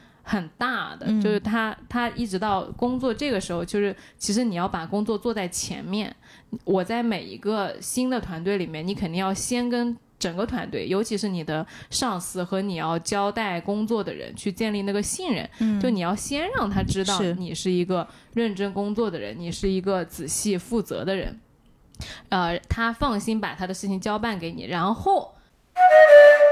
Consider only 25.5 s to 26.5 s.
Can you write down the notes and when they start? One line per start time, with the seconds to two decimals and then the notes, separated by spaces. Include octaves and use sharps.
25.77 F#5
25.89 D#5
26.07 D5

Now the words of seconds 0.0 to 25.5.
很大的，嗯就是他他一直到工作这个时候，就是其实你要把工作做在前面。我在每一个新的团队里面，你肯定要先跟。整个团队，尤其是你的上司和你要交代工作的人，去建立那个信任。嗯就你要先让他知道你是一个认真工作的人，你是一个仔细负责的人。呃，他放心把他的事情交办给你，然后